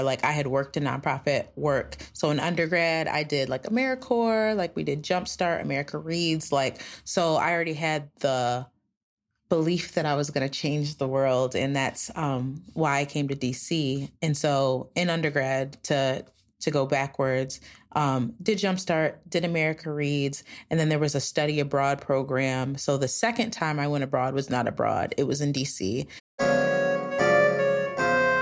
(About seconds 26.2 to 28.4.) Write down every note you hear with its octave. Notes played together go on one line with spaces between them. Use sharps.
F#2 D3 F3 G#3 B3 C#5
C#5
F#2 C#3 F3 G#3 D5
C#5
E2 C#3 F3 C5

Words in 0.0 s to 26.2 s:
Like I had worked in nonprofit work. So in undergrad, I did like AmeriCorps, like we did Jumpstart, America Reads. Like, so I already had the belief that I was going to change the world. And that's um, why I came to DC. And so in undergrad to to go backwards. Um, did Jumpstart, did America Reads, and then there was a study abroad program. So the second time I went abroad was not abroad, it was in DC.